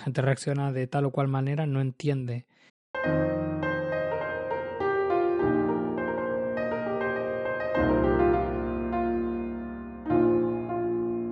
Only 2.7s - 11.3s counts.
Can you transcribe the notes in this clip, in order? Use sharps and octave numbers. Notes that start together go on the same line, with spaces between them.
C5
F2 D#3 C4 D#4 D#5
C5
D#5
A#4
C5
A#4
G4
F4
A#1 A#2 A#3 D#4 G4
A#4
C5
A#4
C5
D#5
A#4
G4
C5
D#5
C5
D#5
C2 A#2 F3 C4 D#4 C5
A#4
G4
F4
F4
F4
D#4
A#1 A#2 F3 F4
F4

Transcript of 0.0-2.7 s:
gente reacciona de tal o cual manera no entiende